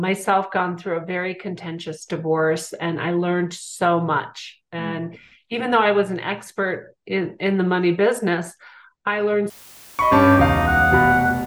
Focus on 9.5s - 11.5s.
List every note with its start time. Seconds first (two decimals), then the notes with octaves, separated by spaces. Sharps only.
9.99 D#5 B5 C#6
10.11 G2 C#4 G4 A5
10.38 E1 C#2 D#4 F5
10.67 F#5
10.91 F1 B2 B5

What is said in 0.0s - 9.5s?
myself gone through a very contentious divorce and i learned so much and even though i was an expert in in the money business i learned